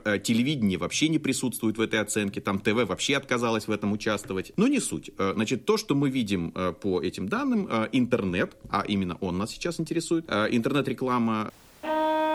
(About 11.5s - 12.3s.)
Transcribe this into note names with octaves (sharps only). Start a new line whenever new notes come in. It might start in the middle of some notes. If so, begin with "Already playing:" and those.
D#4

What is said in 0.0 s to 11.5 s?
э, телевидение вообще не присутствует в этой оценке, там ТВ вообще отказалось в этом участвовать. Но не суть. Э, значит, то, что мы видим э, по этим данным, э, интернет, а именно он нас сейчас интересует, э, интернет-реклама